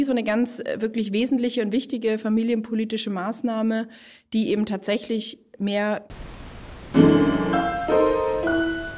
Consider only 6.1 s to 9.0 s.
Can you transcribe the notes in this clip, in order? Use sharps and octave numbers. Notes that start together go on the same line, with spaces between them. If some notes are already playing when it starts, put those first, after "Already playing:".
F#2 C3 E3 G#3 A3 D4
F5 E6 G6
D#4 A4 A#4 C5
E4 F#6